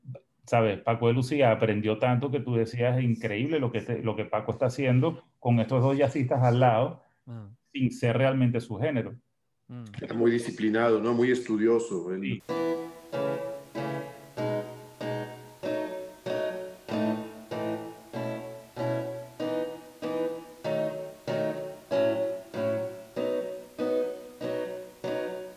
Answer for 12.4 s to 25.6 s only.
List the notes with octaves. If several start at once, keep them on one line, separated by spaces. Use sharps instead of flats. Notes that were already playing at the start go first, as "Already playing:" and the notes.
E3 B3 E4
C#3 E3 A3 C#4 E4
C#3 E3 A3 C#4 E4
B2 G#3 D#4
B2 G#3 D#4
F#3 A3 D#4
F#3 A3 D#4
A2 E3 A3 D#4
A2 E3 A3 D#4
B2 A3 C#4 E4
B2 A3 C#4 E4
E3 B3 D#4
E3 B3 D#4
D#3 F#3 A3 D#4
D#3 F#3 A3 D#4
A2 F#3 C#4 E4
A2 F#3 C#4 E4
F#3 B3 D#4
F#3 B3 D#4
F#3 B3 D#4
F#3 B3 D#4